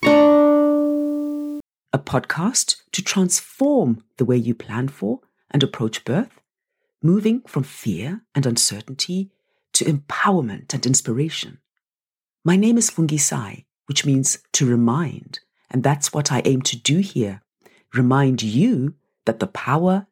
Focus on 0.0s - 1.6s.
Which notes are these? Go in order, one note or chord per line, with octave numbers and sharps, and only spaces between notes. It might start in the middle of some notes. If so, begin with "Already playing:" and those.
D4 A#5 C#6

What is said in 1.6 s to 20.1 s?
A podcast to transform the way you plan for and approach birth, moving from fear and uncertainty to empowerment and inspiration. My name is Fungisai, which means to remind, and that's what I aim to do here. Remind you that the power